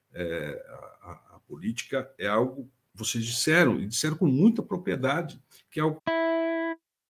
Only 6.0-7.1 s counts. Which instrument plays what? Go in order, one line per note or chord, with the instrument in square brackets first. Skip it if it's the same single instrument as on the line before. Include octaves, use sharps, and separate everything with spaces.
[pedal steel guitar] E4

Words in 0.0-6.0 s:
É, a, a política é algo vocês disseram, e disseram com muita propriedade, que é algo